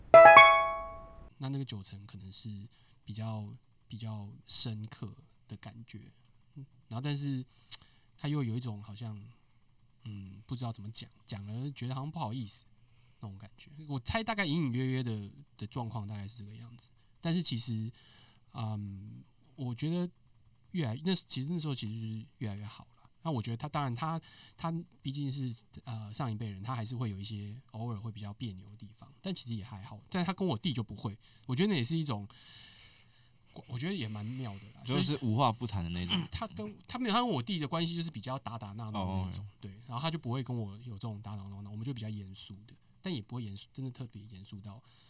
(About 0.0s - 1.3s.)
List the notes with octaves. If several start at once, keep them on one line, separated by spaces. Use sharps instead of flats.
E5
G#5
C#6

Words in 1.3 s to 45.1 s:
那那个九成可能是比较比较深刻的感觉，然后但是他又有一种好像。嗯，不知道怎么讲，讲了觉得好像不好意思那种感觉。我猜大概隐隐约约的的状况大概是这个样子。但是其实，嗯，我觉得越来那其实那时候其实是越来越好了。那我觉得他当然他他毕竟是呃上一辈人，他还是会有一些偶尔会比较别扭的地方，但其实也还好。但是他跟我弟就不会，我觉得那也是一种。我觉得也蛮妙的啦，就是无话不谈的那种。嗯、 他跟他没有，他跟我弟的关系就是比较打打闹闹的那种，对。然后他就不会跟我有这种打打闹闹，我们就比较严肃的，但也不会严肃，真的特别严肃到